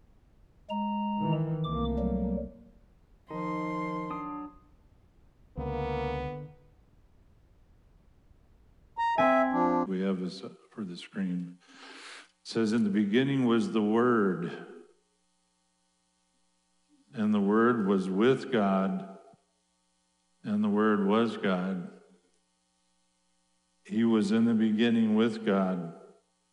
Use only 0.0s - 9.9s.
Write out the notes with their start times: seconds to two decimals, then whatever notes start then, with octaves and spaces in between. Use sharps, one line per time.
0.70 G#3 A#5
1.20 D#3 E3
1.64 C2 A3 A#3 D6
1.98 F#3 G3
3.31 D#3 F3 D#4 C6
4.10 F#3 D4 D#6
5.57 C#2 D3 A#3 B3
8.98 A#5
9.18 C4 E5 G#5
9.53 F3 D4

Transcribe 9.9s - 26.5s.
we have this for the screen. It says, In the beginning was the Word, and the Word was with God, and the Word was God. He was in the beginning with God.